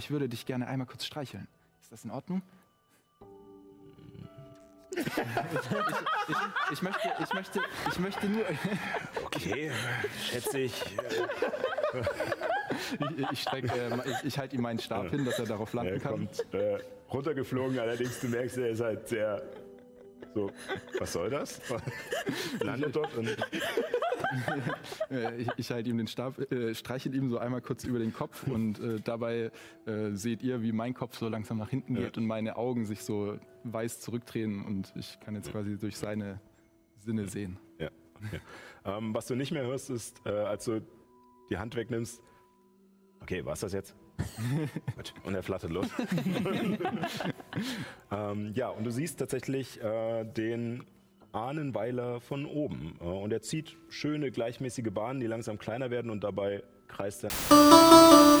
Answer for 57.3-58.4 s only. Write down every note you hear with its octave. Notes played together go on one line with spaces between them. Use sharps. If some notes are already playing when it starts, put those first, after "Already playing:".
D4
E4
E4
D4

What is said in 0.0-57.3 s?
Ich würde dich gerne einmal kurz streicheln. Ist das in Ordnung? ich, ich, ich, möchte, ich, möchte, ich möchte nur. Okay, schätze ich. ich ich, streck, äh, ich, ich halte ihm meinen Stab hin, dass er darauf landen Er kann. kommt äh, runtergeflogen, allerdings du merkst, er ist halt sehr so, was soll das? Landet dort und ich ich halte ihm den Stab, äh, streichel ihm so einmal kurz über den Kopf und äh, dabei äh, seht ihr, wie mein Kopf so langsam nach hinten geht und meine Augen sich so weiß zurückdrehen und ich kann jetzt quasi durch seine Sinne sehen. Ja, okay. Ähm, was du nicht mehr hörst, ist, äh, als du die Hand wegnimmst. Okay, war's das jetzt? Und er flattert los. ähm, ja, und du siehst tatsächlich äh, den Ahnenweiler von oben. Äh, und er zieht schöne, gleichmäßige Bahnen, die langsam kleiner werden und dabei kreist er